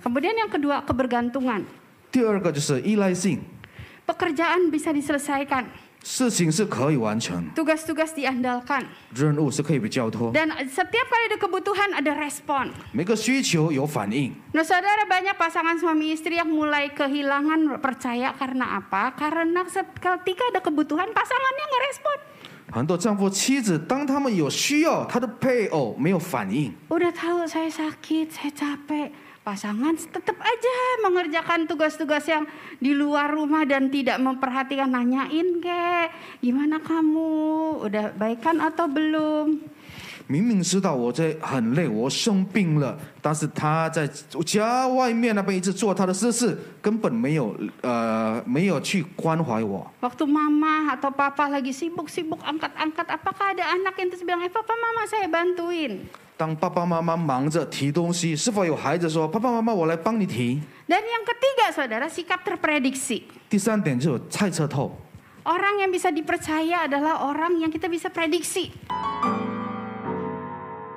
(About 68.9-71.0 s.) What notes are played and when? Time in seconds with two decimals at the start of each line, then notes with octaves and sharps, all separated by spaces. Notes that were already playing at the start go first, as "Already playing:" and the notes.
Already playing: E2 C#3 F#3 A5 B5
69.03 C#6
69.23 A2 G3 B3 D6
70.04 F#2 D3 F#3 B3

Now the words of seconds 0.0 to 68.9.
Kemudian yang kedua kebergantungan. Pekerjaan bisa diselesaikan. 事情是可以完成， tugas-tugas diandalkan. 任务是可以被交托， Dan setiap kali ada kebutuhan ada respon. 每个需求有反应。Nah saudara banyak pasangan suami istri yang mulai kehilangan percaya karena apa? Karena set- ketika ada kebutuhan pasangannya nggak respon. 很多丈夫妻子，当他们有需要，他的配偶没有反应， Udah tahu saya sakit, saya capek. Pasangan tetap aja mengerjakan tugas-tugas yang di luar rumah dan tidak memperhatikan nanyain kek gimana kamu udah baikan atau belum 明明知道我在很累，我生病了，但是他在家外面那边一直做他的私事，根本没有呃没有去关怀我。Waktu mama atau papa lagi sibuk-sibuk angkat-angkat, apakah ada anak yang terus bilang, eh papa mama saya bantuin. 当爸爸妈妈忙着提东西，是否有孩子说：“爸爸妈妈，我来帮你提 Dan yang ketiga saudara, sikap terprediksi.？” 第三点就是猜测透，Orang yang bisa dipercaya adalah orang yang kita bisa prediksi.